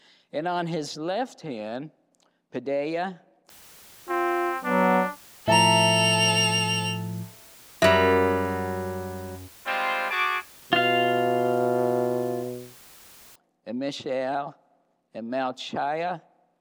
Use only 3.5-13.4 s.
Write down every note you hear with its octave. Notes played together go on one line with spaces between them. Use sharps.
C4 F4
F#3 B3 D4
A2 F3 A4 E5 A5 A#5 F7
F#2 F#3 G3 C#4 A#4 E5
G3 G#3 C4 F4 C5
F#4 G#4 A5 D6
B2 F4 F5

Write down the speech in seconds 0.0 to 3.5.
and on his left hand, Pedaiah